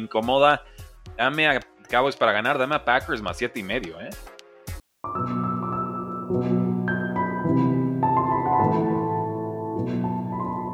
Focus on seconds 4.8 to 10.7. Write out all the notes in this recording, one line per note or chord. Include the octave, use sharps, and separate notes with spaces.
D6
B2 F#3 E6
E6
D6
E6
B2 F#3
G6
B5
C3 E3
A5
C6
B5
F#5
B5
A2 E3 A5
B2 F#3
A5
B5
C6
B5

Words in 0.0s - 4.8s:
incomoda. Dame a Cowboys para ganar, dame a Packers más 7 y medio, ¿eh?